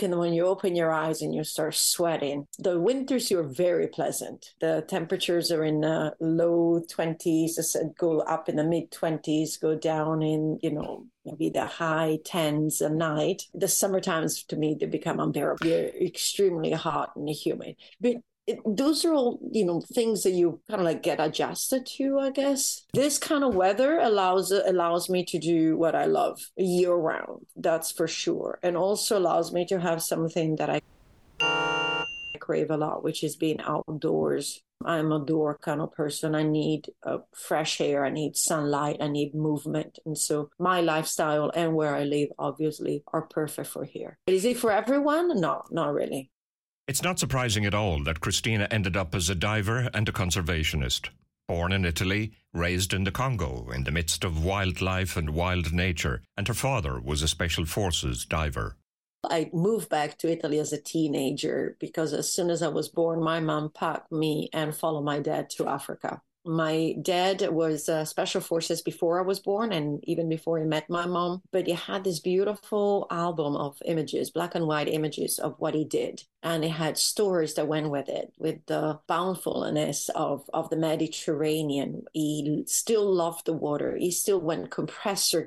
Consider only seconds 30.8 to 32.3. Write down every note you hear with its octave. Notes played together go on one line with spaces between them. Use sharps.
D3 E3 A#4 F7